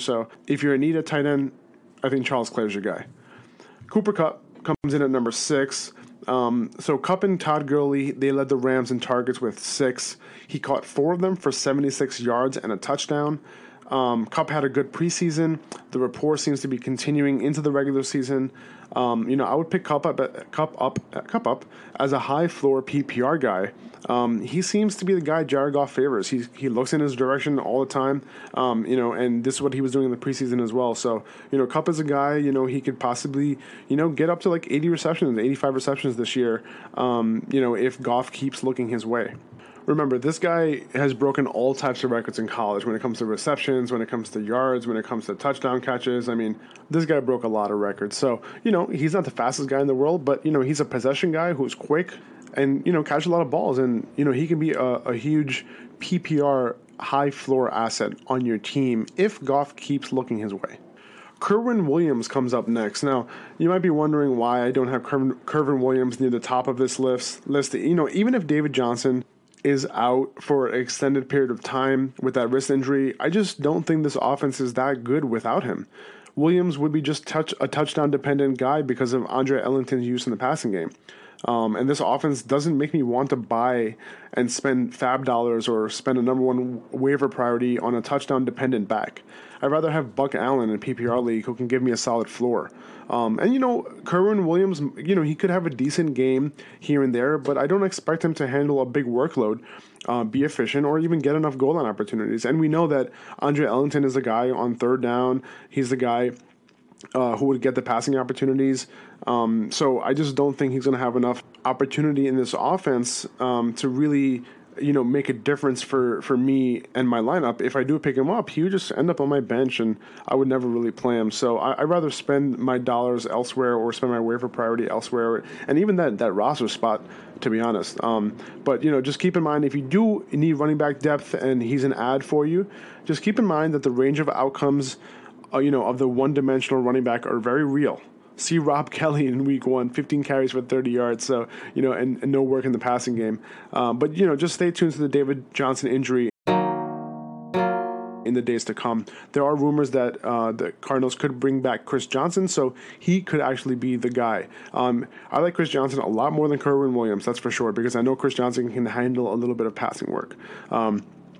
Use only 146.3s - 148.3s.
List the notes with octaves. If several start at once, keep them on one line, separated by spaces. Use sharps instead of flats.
D#3 F#3 A#3 D#4
F#3 A#3 F4